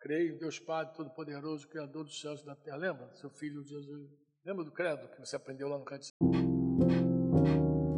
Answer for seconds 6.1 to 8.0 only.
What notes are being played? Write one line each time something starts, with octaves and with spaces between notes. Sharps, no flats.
C2 C3 F3
C2 C3 F3 C4
D#2 D#3 F#3 C#4